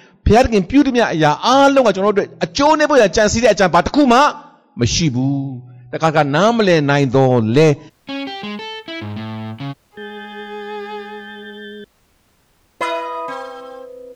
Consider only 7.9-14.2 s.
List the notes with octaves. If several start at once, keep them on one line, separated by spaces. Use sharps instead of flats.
C#4
G4
G#3
A4
E4
G#2
A2
C#3
G#3 G#4 G6 A6
E4 B4 D#5
C4